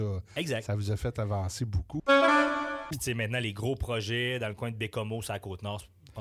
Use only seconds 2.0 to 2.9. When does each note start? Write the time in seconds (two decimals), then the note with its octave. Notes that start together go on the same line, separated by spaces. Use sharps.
2.08 C#4
2.22 E4
2.27 D4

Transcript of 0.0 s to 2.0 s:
a, Exact. ça vous a fait avancer beaucoup.